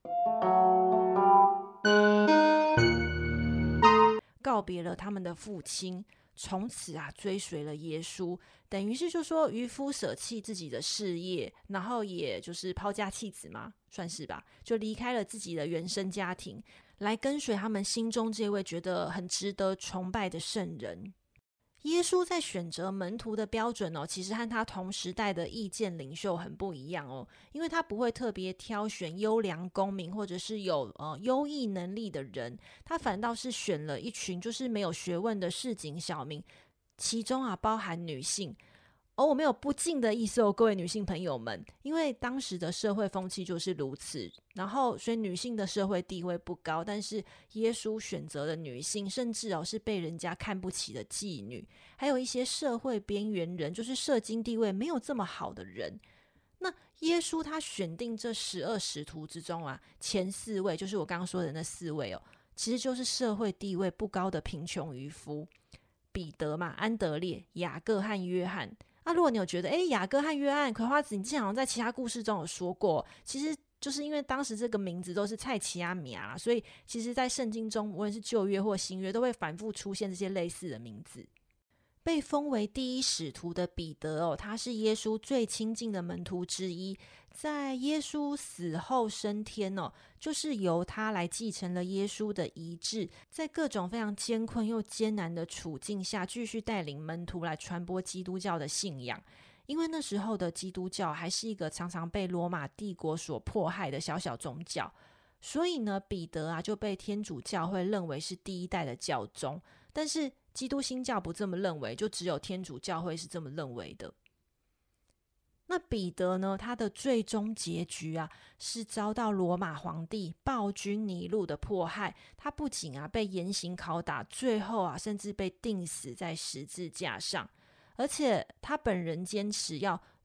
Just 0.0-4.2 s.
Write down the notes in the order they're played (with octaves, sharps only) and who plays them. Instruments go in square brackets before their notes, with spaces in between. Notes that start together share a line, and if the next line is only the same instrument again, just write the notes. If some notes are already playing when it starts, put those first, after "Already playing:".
[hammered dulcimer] F5
A3
F#3
A3
G3
[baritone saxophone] G#3 [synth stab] F#6
[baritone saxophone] D#4
[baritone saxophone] D#2 [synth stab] A#2 F#6 C#7
[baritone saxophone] A3 [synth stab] A#5 C6 D#6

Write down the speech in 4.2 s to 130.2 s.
告别了他们的父亲。从此啊，追随了耶稣，等于是就说渔夫舍弃自己的事业，然后也就是抛家弃子嘛，算是吧，就离开了自己的原生家庭，来跟随他们心中这位觉得很值得崇拜的圣人。耶稣在选择门徒的标准哦，其实和他同时代的意见领袖很不一样哦，因为他不会特别挑选优良公民或者是有呃优异能力的人，他反倒是选了一群就是没有学问的市井小民，其中啊包含女性，哦，我没有不敬的意思哦，各位女性朋友们，因为当时的社会风气就是如此，然后所以女性的社会地位不高，但是耶稣选择了女性，甚至哦是被人家看不起的妓女，还有一些社会边缘人，就是社经地位没有这么好的人。那耶稣他选定这十二使徒之中啊，前四位就是我刚刚说的那四位哦，其实就是社会地位不高的贫穷渔夫，彼得嘛、安德烈、雅各和约翰。那、如果你有觉得，诶，雅各和约翰、葵花子，你之前好像在其他故事中有说过，其实就是因为当时这个名字都是菜奇阿米啊，所以其实，在圣经中，无论是旧约或新约，都会反复出现这些类似的名字。被封为第一使徒的彼得哦，他是耶稣最亲近的门徒之一。在耶稣死后升天哦，就是由他来继承了耶稣的遗志，在各种非常艰困又艰难的处境下，继续带领门徒来传播基督教的信仰。因为那时候的基督教还是一个常常被罗马帝国所迫害的小小宗教，所以呢，彼得啊就被天主教会认为是第一代的教宗，但是。基督新教不这么认为，就只有天主教会是这么认为的。那彼得呢？他的最终结局啊，是遭到罗马皇帝暴君尼禄的迫害。他不仅啊被严刑拷打，最后啊甚至被钉死在十字架上，而且他本人坚持要